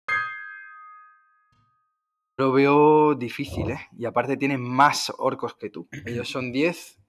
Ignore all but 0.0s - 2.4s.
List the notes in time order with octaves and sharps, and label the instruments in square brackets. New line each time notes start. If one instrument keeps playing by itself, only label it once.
[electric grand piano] D#6 G6 G#6 C7